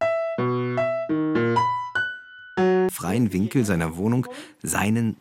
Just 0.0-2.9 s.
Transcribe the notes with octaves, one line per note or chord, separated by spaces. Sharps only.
E5
B2
E5
D#3
A#2
B5
F#6
F#3